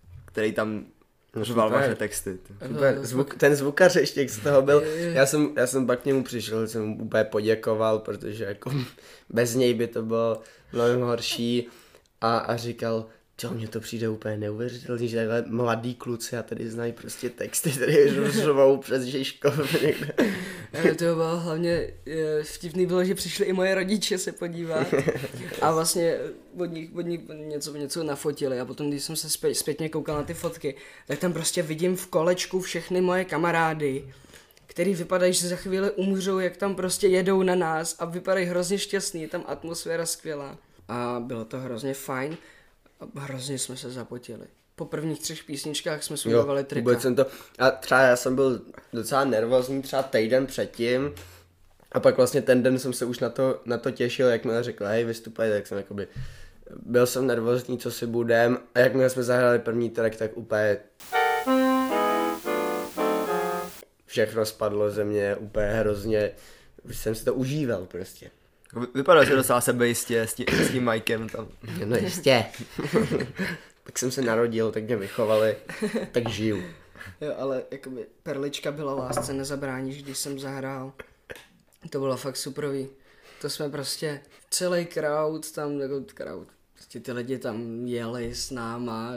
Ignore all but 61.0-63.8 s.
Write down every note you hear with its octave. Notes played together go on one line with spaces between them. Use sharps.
G4 A4 A#4 D#5 F#5
C4
G#3 B3 D#4 E4
F#3 A3 B3 D4 F4
F#3 A3 C4 D4 D#4 A4
F3 F#3 G#4